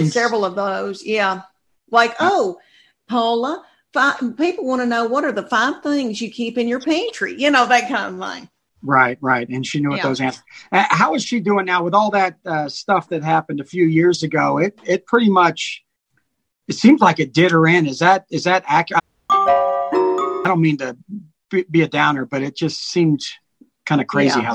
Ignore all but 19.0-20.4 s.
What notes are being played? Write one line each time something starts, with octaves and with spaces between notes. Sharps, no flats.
G4 G5 D6
C#5 F5 B5
D#4 E4 F#4 A#4 A#5 E6
G4 D#6